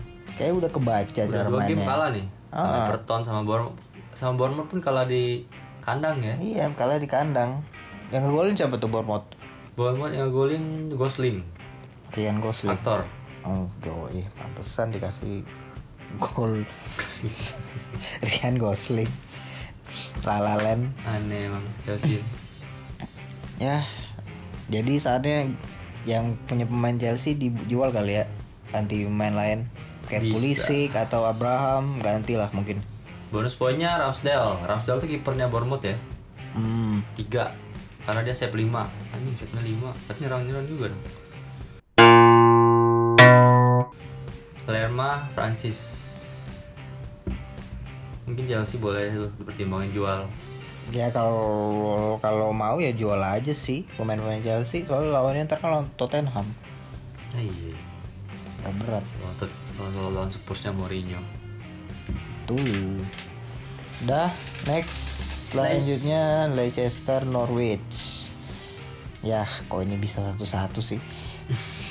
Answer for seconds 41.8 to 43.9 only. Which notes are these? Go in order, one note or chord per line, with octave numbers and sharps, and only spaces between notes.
A#2
B2